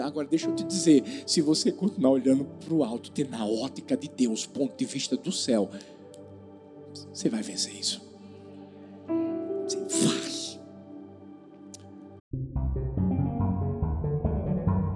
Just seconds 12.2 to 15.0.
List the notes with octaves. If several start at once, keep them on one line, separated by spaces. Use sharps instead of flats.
C3
C2
C3
F#2
C4
C#3
A#3
F#2
C#3
D#2
D3
D#2 G#3
G3
D3 F#3
E3
F#2 D#3